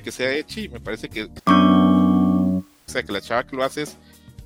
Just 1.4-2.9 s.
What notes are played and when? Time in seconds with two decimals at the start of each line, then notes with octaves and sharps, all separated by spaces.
1.47 F#2 B3 D4 C#6 D6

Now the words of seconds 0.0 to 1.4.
que se ha hecho, me parece que, o